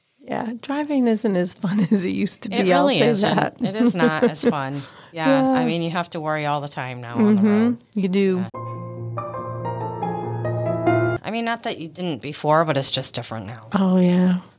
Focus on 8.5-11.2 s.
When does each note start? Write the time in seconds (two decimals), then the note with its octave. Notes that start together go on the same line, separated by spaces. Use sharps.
8.54 A#2 C5 C6
8.75 F3
8.97 A#2
9.17 A#2 D5 D6
9.34 A#2 C5 C6
9.60 F3 A#4 A#5
9.80 F3 A4 A5
10.01 F3 G#4 G#5
10.23 A#2
10.45 A#2 D#5
10.65 F3 E4 E5
10.86 A#2 F4 F5